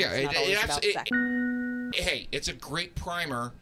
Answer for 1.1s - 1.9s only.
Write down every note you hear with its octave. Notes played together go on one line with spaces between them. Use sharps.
B3 F#6 A#6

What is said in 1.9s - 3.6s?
hey, it's a great primer